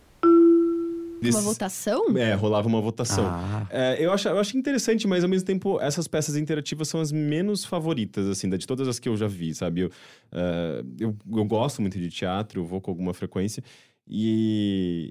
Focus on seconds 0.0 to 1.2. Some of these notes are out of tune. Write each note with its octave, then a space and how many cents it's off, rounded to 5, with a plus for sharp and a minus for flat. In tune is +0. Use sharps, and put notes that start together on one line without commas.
E4 +35